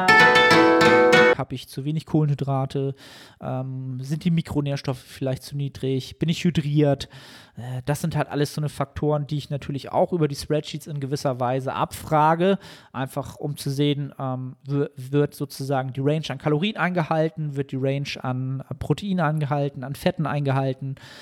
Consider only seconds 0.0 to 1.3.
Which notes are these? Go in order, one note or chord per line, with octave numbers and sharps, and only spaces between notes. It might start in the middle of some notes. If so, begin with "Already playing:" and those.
Already playing: F#3
A4
B2 A3 B4
A4
B2 A3 E4
B2 A3
B2 A3 F#4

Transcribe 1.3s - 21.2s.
Habe ich zu wenig Kohlenhydrate? Ähm, sind die Mikronährstoffe vielleicht zu niedrig? Bin ich hydriert? Äh, das sind halt alles so eine Faktoren, die ich natürlich auch über die Spreadsheets in gewisser Weise abfrage, einfach um zu sehen, ähm, wird sozusagen die Range an Kalorien eingehalten, wird die Range an Protein eingehalten, an Fetten eingehalten.